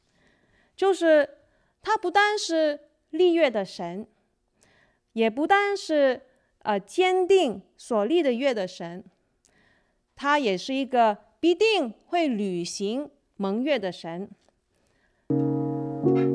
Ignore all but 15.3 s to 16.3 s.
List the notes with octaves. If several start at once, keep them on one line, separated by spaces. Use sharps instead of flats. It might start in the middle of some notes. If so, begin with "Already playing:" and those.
Already playing: C#3 A#3 D#4
C#3 A#3 F#4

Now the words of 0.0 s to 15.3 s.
就是他不但是立约的神。也不单是呃坚定所立的约的神，他也是一个必定会履行盟约的神。